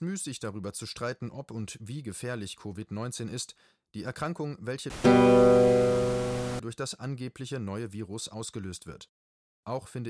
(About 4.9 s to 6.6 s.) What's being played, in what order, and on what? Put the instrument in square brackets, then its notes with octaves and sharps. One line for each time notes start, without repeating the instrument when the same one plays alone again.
[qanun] B2 G3 B3